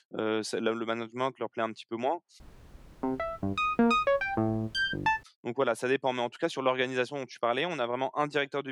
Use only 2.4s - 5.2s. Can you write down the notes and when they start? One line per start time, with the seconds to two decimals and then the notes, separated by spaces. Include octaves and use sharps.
3.03 C3
3.20 E5
3.42 G2
3.58 D#6
3.79 A#3
3.91 D#6
4.07 C#5
4.21 G5
4.37 A2
4.75 G6
4.93 G1
5.06 A5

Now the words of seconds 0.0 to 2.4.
Euh, le management leur plaît un petit peu moins.